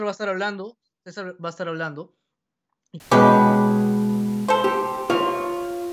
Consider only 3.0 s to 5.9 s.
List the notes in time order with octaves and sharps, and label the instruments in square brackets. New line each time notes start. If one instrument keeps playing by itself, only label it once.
[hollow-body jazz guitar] B2 G#3 [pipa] C#4 G4 B4
[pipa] A4 C5
[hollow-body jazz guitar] G4
F4 C#5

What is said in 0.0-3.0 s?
va a estar hablando, César va a estar hablando, y